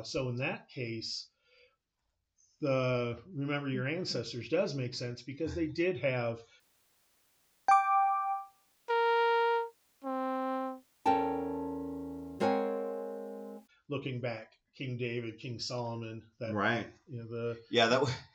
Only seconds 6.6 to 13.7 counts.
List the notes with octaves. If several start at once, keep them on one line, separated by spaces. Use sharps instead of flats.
G5 D6
A#4
C4
E2 C#4 A4 A#4 G5 A5
G#3 C4 A#4 C#5 F#5 G#5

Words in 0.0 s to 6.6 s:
So in that case, the remember your ancestors does make sense because they did have